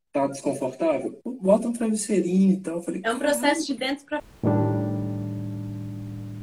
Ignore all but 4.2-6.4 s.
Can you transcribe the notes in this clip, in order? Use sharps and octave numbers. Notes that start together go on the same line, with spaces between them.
A2 D#3 G3 D4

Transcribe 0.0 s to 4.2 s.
tá desconfortável, bota um travesseirinho e tal. falei, é um processo de dentro para